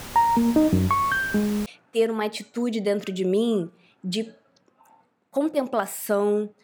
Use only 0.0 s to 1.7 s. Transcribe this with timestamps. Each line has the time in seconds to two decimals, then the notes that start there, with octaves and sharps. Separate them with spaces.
0.16 A#5
0.37 A#3
0.56 D#4
0.73 F#2
0.91 C#6
1.12 G6
1.34 G#3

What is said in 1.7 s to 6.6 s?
ter uma atitude dentro de mim de contemplação,